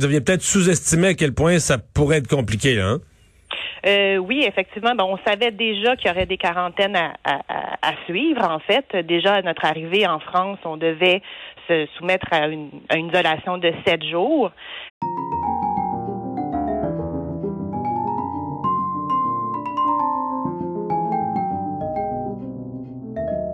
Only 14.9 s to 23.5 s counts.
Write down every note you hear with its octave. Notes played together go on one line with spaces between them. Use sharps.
F3 A#5
C#3 B5
E2 A#5
G#5
A#3 G5
F#3 G#5
F#3 G5
A#2
G3
C4
D3 F#5
D2 F5
G#3 E5
E3 D5
E2
C#3
E3
G3
G2
B2 G#5
G#5
F4
A5
G#3 A#5
F#2 B5
D3
F#1
F#3 C6
F#3
D3
C4 C6
A#2
A3
D4 B5
B5
D4
C6
D4 A#5
C4 A5
C4
C4
F3
F3
G#3
E3 G#5
A3
G5
A2
F#3 G5
G2
D3
B1 D#5
G#3 G5
B2
G3
C4
B2
C3
C3
A3
D#2 E5
D#5
F#3